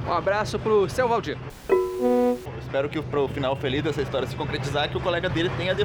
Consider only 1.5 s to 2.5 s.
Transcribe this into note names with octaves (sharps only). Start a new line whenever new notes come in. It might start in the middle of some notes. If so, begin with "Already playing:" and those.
F#4 A#4
B3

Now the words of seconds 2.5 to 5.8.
Espero que pro final feliz dessa história se concretizar, que o colega dele tenha de